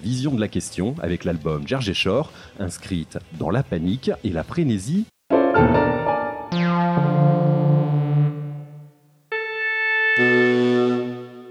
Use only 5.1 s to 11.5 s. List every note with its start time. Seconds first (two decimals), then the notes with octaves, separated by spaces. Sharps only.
5.30 C#4 E4 F4 A4 C5 D5
5.54 E1 D#2 B2 A4 A5 F6
5.74 D4 A#4 D5 A5 A#5
6.06 D5 G#5
6.52 F3
6.97 D3
9.32 A4
10.19 B2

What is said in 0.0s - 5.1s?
vision de la question avec l'album Jersey Shore, inscrite dans la panique et la frénésie